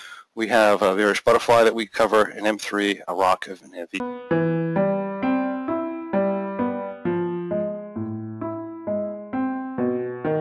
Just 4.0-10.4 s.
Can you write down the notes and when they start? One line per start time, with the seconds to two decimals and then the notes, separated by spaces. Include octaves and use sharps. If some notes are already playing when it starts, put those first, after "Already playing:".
Already playing: B3
4.31 E3
4.76 G3
5.23 C4
5.68 E4
6.13 G3
6.59 B3
7.05 F3
7.51 G#3
7.96 A2
8.41 E4
8.87 G#3
9.33 C4
9.78 B2
10.25 D#3